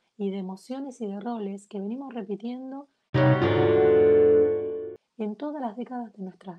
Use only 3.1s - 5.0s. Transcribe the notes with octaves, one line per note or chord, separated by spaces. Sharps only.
C3 G3 B3 D#4 F#4 C#5
E2 G#2 D3 F4 F#4